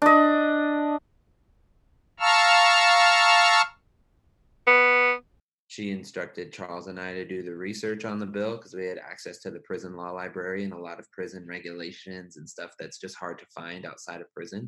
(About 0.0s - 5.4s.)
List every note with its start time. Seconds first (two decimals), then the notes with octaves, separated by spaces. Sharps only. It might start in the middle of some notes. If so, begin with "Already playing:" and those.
0.02 D4 D#5
2.20 F5 A5 A#5 C#6 E6 F6
4.67 B3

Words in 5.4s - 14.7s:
she instructed Charles and I to do the research on the bill because we had access to the prison law library and a lot of prison regulations and stuff that's just hard to find outside of prison.